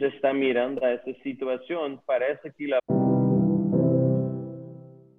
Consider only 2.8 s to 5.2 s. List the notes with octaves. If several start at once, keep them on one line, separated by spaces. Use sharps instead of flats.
C3 D#3 G3 B3 E4
G2 E3 G3
C3 E3 G3 C4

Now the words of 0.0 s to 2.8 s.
están mirando a esta situación, parece que la